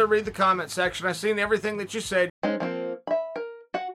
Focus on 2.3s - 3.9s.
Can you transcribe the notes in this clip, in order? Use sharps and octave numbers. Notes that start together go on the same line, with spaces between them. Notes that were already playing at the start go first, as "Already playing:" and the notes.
G#3 C#4 D#4 C5
F3 A#3 C4
E5 B5
A#4
F#4 F#5